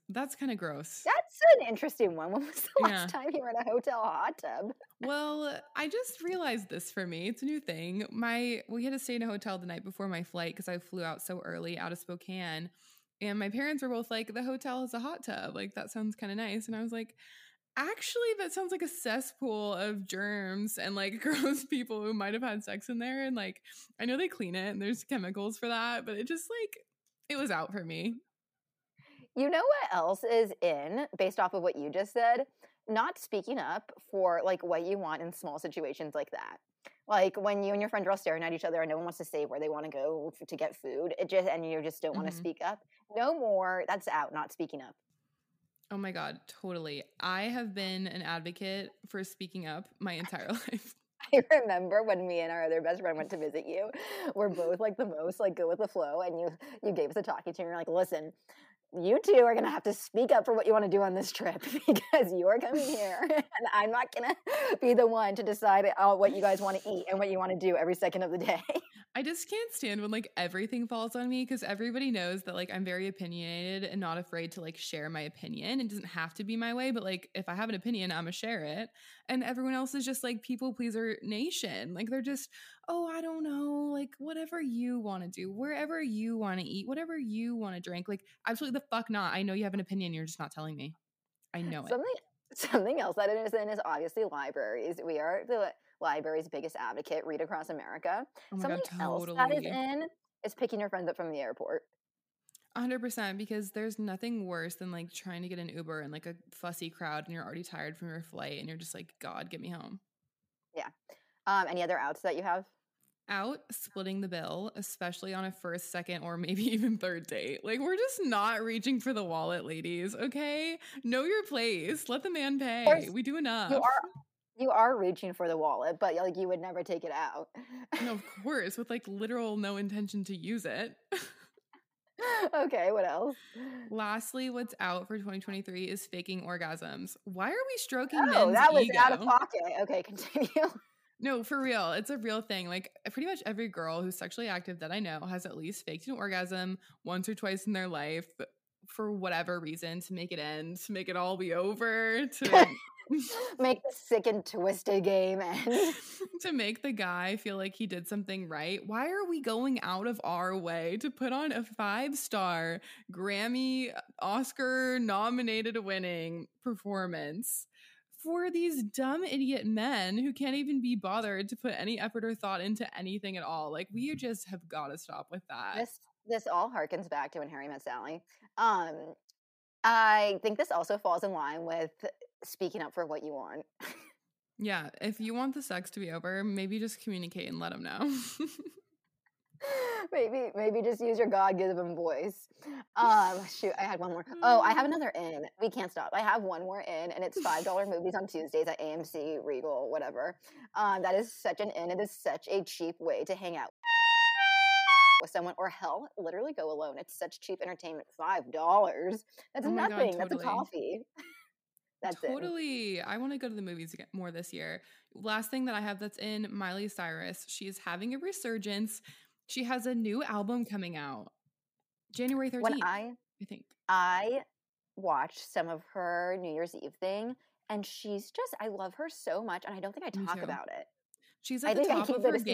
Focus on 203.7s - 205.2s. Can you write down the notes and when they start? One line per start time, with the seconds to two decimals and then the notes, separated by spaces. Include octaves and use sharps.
203.86 A#5
204.37 G5
204.87 C#6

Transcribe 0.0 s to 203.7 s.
That's kind of gross. That's an interesting one. When was the last Yeah. time you were in a hotel hot tub? Well, I just realized this for me. It's a new thing. My we had to stay in a hotel the night before my flight because I flew out so early out of Spokane. And my parents were both like, the hotel has a hot tub. Like that sounds kind of nice. And I was like, actually, that sounds like a cesspool of germs and like gross people who might have had sex in there. And like I know they clean it and there's chemicals for that, but it just like it was out for me. You know what else is in, based off of what you just said? Not speaking up for like what you want in small situations like that. Like when you and your friend are all staring at each other and no one wants to say where they want to go to get food, it just and you just don't want to mm-hmm. speak up. No more. That's out. Not speaking up. Oh my God, totally. I have been an advocate for speaking up my entire life. I remember when me and our other best friend went to visit you. We're both like the most like go with the flow, and you you gave us a talking to. And you're like, listen, you two are gonna have to speak up for what you want to do on this trip because you are coming here, and I'm not gonna be the one to decide uh, what you guys want to eat and what you want to do every second of the day. I just can't stand when like everything falls on me because everybody knows that like I'm very opinionated and not afraid to like share my opinion. It doesn't have to be my way, but like if I have an opinion, I'm gonna share it. And everyone else is just like people pleaser nation. Like they're just, oh, I don't know, like whatever you want to do, wherever you want to eat, whatever you want to drink. Like absolutely the fuck not. I know you have an opinion, you're just not telling me. I know it. Something something else that it is in is obviously libraries. We are the library's biggest advocate. Read across America. Oh Something god, else that is in is picking your friends up from the airport. 100% because there's nothing worse than like trying to get an Uber in like a fussy crowd and you're already tired from your flight and you're just like, God, get me home. Yeah. Um, any other outs that you have? Out splitting the bill, especially on a first, second, or maybe even third date. Like, we're just not reaching for the wallet, ladies, okay? Know your place. Let the man pay. We do enough. You are you are reaching for the wallet, but like you would never take it out. No, of course, with like literal no intention to use it. okay, what else? Lastly, what's out for 2023 is faking orgasms. Why are we stroking Oh, men's that was ego? out of pocket. Okay, continue. No, for real. It's a real thing. Like pretty much every girl who's sexually active that I know has at least faked an orgasm once or twice in their life for whatever reason to make it end, to make it all be over, to Make the sick and twisted game end. to make the guy feel like he did something right. Why are we going out of our way to put on a five-star Grammy uh, Oscar nominated winning performance? For these dumb idiot men who can't even be bothered to put any effort or thought into anything at all. Like, we just have got to stop with that. this this all harkens back to when Harry met Sally. Um, I think this also falls in line with speaking up for what you want. yeah. If you want the sex to be over, maybe just communicate and let them know. maybe maybe just use your god-given voice. Um shoot i had one more. Oh i have another in we can't stop. I have one more in and it's five dollar movies on tuesdays at amc regal whatever. Um that is such an in it is such a cheap way to hang out